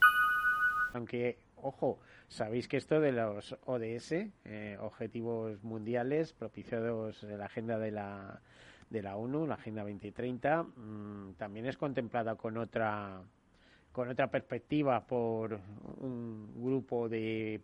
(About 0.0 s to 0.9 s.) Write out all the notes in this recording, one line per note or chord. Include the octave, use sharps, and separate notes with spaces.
D#6 F#6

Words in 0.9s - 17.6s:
aunque, ojo, sabéis que esto de los ODS, eh, Objetivos Mundiales, propiciados de la agenda de la, de la ONU, la Agenda 2030, mm, también es contemplada con otra con otra perspectiva por un grupo de